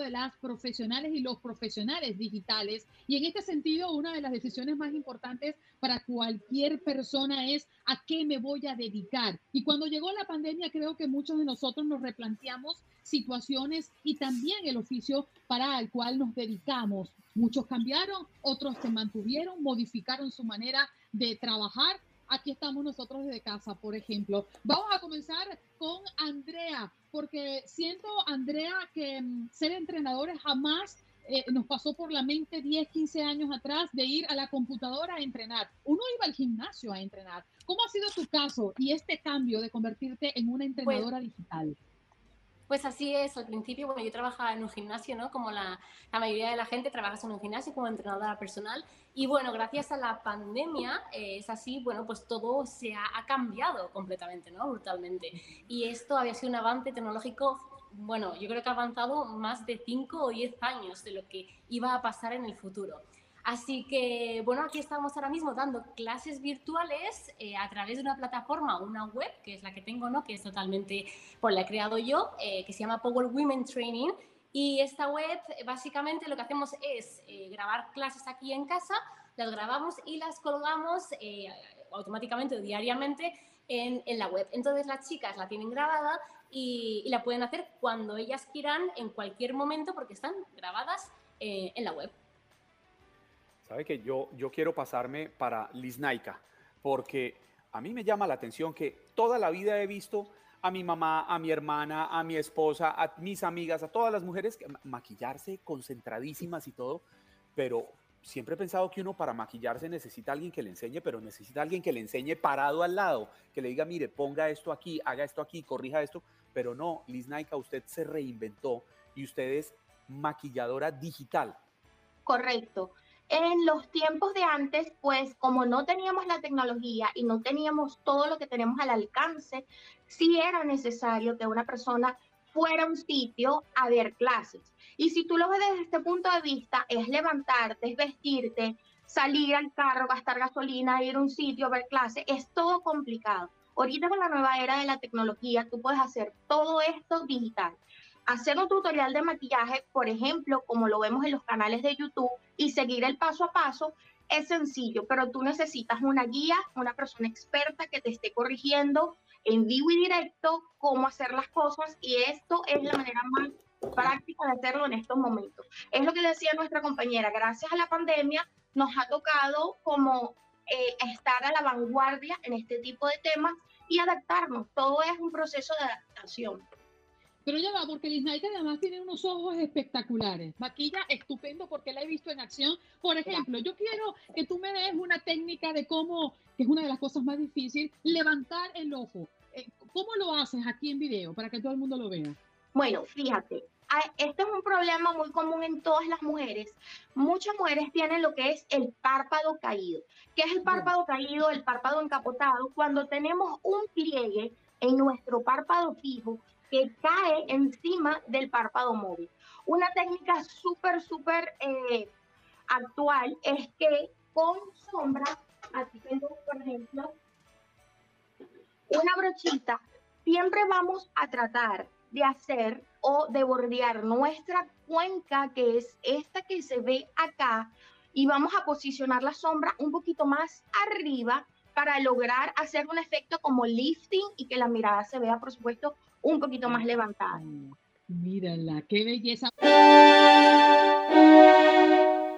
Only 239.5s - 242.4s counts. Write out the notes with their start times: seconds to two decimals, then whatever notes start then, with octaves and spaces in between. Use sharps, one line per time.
239.62 D4 G4 D5 A5
241.11 D#4 F#4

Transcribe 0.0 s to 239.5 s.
de las profesionales y los profesionales digitales. Y en este sentido, una de las decisiones más importantes para cualquier persona es a qué me voy a dedicar. Y cuando llegó la pandemia, creo que muchos de nosotros nos replanteamos situaciones y también el oficio para el cual nos dedicamos. Muchos cambiaron, otros se mantuvieron, modificaron su manera de trabajar aquí estamos nosotros desde casa, por ejemplo. Vamos a comenzar con Andrea, porque siento, Andrea, que mm, ser entrenadores jamás eh, nos pasó por la mente 10, 15 años atrás de ir a la computadora a entrenar. Uno iba al gimnasio a entrenar. ¿Cómo ha sido tu caso y este cambio de convertirte en una entrenadora digital? Pues así es, al principio, bueno, yo trabajaba en un gimnasio, ¿no? Como la, mayoría de la gente trabajas en un gimnasio como entrenadora personal. Y bueno, gracias a la pandemia, eh, es así, bueno, pues todo se ha, ha, cambiado completamente, ¿no? Brutalmente. Y esto había sido un avance tecnológico, bueno, yo creo que ha avanzado más de 5 o 10 años de lo que iba a pasar en el futuro. Así que, bueno, aquí estamos ahora mismo dando clases virtuales eh, a través de una plataforma, una web, que es la que tengo, ¿no? Que es totalmente, pues la he creado yo, eh, que se llama Power Women Training. Y esta web, básicamente, lo que hacemos es eh, grabar clases aquí en casa las grabamos y las colgamos automáticamente o diariamente en, la web. Entonces las chicas la tienen grabada y, la pueden hacer cuando ellas quieran, en cualquier momento, porque están grabadas en la web. Sabe que yo, yo quiero pasarme para Liznaika, porque a mí me llama la atención que toda la vida he visto a mi mamá, a mi hermana, a mi esposa, a mis amigas, a todas las mujeres maquillarse concentradísimas y todo, pero siempre he pensado que uno para maquillarse necesita alguien que le enseñe, pero necesita alguien que le enseñe parado al lado, que le diga, mire, ponga esto aquí, haga esto aquí, corrija esto, pero no, Liz Naika, usted se reinventó y usted es maquilladora digital. Correcto. En los tiempos de antes, pues como no teníamos la tecnología y no teníamos todo lo que tenemos al alcance, sí era necesario que una persona fuera a un sitio a ver clases. Y si tú lo ves desde este punto de vista, es levantarte, es vestirte, salir al carro, gastar gasolina, ir a un sitio a ver clases, es todo complicado. Ahorita con la nueva era de la tecnología, tú puedes hacer todo esto digital hacer un tutorial de maquillaje, por ejemplo, como lo vemos en los canales de YouTube, y seguir el paso a paso, es sencillo, pero tú necesitas una guía, una persona experta que te esté corrigiendo en vivo y directo cómo hacer las cosas y esto es la manera más práctica de hacerlo en estos momentos. Es lo que decía nuestra compañera, gracias a la pandemia nos ha tocado como eh, estar a la vanguardia en este tipo de temas y adaptarnos. Todo es un proceso de adaptación. Pero ya va, porque Liz además tiene unos ojos espectaculares. Maquilla estupendo porque la he visto en acción. Por ejemplo, yo quiero que tú me des una técnica de cómo, que es una de las cosas más difíciles, levantar el ojo. Eh, ¿Cómo lo haces aquí en video para que todo el mundo lo vea? Bueno, fíjate, este es un problema muy común en todas las mujeres. Muchas mujeres tienen lo que es el párpado caído. ¿Qué es el párpado caído? El párpado encapotado. Cuando tenemos un pliegue en nuestro párpado fijo, que cae encima del párpado móvil. Una técnica súper, súper eh, actual es que con sombra, aquí tengo por ejemplo una brochita, siempre vamos a tratar de hacer o de bordear nuestra cuenca, que es esta que se ve acá, y vamos a posicionar la sombra un poquito más arriba para lograr hacer un efecto como lifting y que la mirada se vea, por supuesto, un poquito más levantada. Mírala, qué belleza.